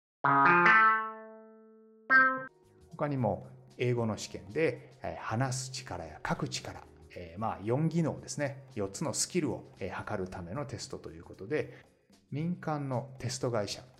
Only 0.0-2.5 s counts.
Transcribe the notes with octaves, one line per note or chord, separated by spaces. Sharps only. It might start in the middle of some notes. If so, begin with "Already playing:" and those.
C#3
F3
A3
C4